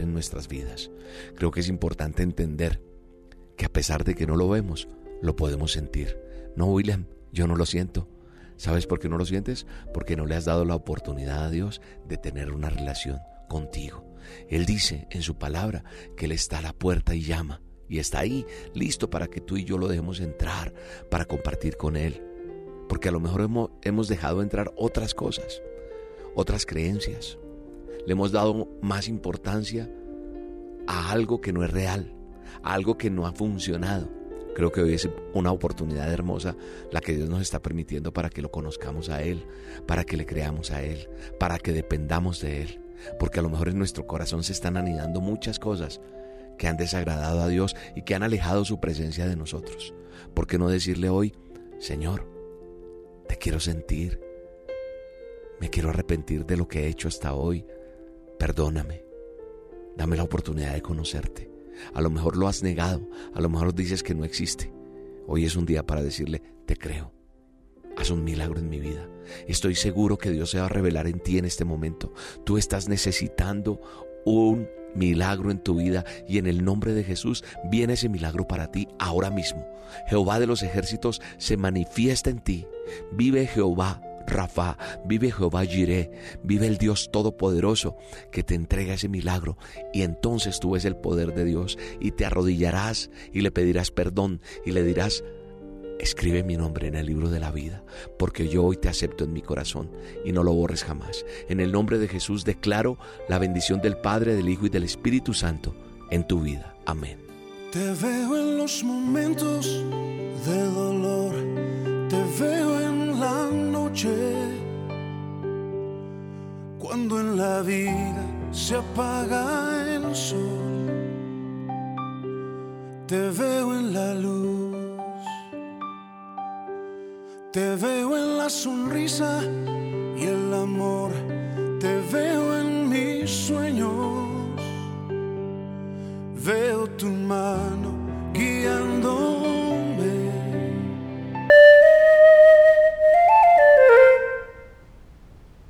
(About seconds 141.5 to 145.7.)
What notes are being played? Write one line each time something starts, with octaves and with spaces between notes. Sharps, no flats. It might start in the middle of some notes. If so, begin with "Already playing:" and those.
Already playing: D5
D#5
D#5
F5
A5
F5
D5
C5
A#4
C5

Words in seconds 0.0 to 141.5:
en nuestras vidas. Creo que es importante entender que a pesar de que no lo vemos, lo podemos sentir. No, William, yo no lo siento. ¿Sabes por qué no lo sientes? Porque no le has dado la oportunidad a Dios de tener una relación contigo. Él dice en su palabra que Él está a la puerta y llama. Y está ahí, listo para que tú y yo lo dejemos entrar, para compartir con Él. Porque a lo mejor hemos, hemos dejado entrar otras cosas, otras creencias. Le hemos dado más importancia a algo que no es real, a algo que no ha funcionado. Creo que hoy es una oportunidad hermosa la que Dios nos está permitiendo para que lo conozcamos a Él, para que le creamos a Él, para que dependamos de Él porque a lo mejor en nuestro corazón se están anidando muchas cosas que han desagradado a Dios y que han alejado su presencia de nosotros. ¿Por qué no decirle hoy, Señor, te quiero sentir, me quiero arrepentir de lo que he hecho hasta hoy, perdóname, dame la oportunidad de conocerte. A lo mejor lo has negado, a lo mejor dices que no existe. Hoy es un día para decirle, te creo Haz un milagro en mi vida. Estoy seguro que Dios se va a revelar en ti en este momento. Tú estás necesitando un milagro en tu vida y en el nombre de Jesús viene ese milagro para ti ahora mismo. Jehová de los ejércitos se manifiesta en ti. Vive Jehová. Rafa, vive Jehová Jireh, vive el Dios Todopoderoso que te entrega ese milagro y entonces tú ves el poder de Dios y te arrodillarás y le pedirás perdón y le dirás, Escribe mi nombre en el libro de la vida, porque yo hoy te acepto en mi corazón y no lo borres jamás. En el nombre de Jesús declaro la bendición del Padre, del Hijo y del Espíritu Santo en tu vida. Amén. Te veo en los momentos de dolor, te veo en la noche, cuando en la vida se apaga el sol, te veo en la luz te veo en la sonrisa y el amor, te veo en mis sueños, veo tu mano guiándome,